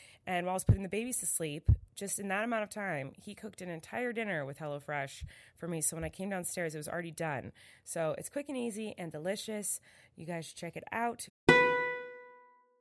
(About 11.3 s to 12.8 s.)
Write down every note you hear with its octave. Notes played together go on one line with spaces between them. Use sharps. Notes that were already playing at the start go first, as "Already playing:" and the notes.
B4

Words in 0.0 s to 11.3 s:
And while I was putting the babies to sleep, just in that amount of time, he cooked an entire dinner with HelloFresh for me. So when I came downstairs, it was already done. So it's quick and easy and delicious. You guys should check it out.